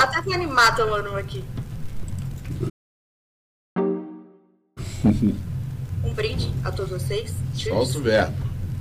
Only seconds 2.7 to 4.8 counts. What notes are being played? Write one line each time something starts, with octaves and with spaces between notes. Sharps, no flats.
F#3 A#3 D#4 G4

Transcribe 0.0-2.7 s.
até que animar tomando aqui.